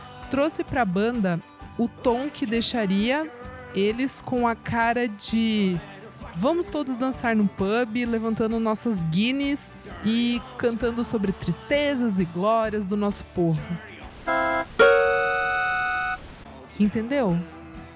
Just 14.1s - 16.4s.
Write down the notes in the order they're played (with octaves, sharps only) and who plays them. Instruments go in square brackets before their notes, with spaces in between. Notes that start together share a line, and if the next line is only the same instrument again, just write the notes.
[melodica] C4 E4 F5
[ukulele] A#4 C#5 [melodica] F#5 D#6 E6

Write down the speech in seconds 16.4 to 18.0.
Entendeu?